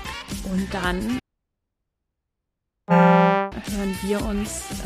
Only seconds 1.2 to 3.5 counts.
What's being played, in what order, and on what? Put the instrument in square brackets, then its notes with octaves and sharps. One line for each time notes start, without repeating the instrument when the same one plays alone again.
[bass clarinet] F3 [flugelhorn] G3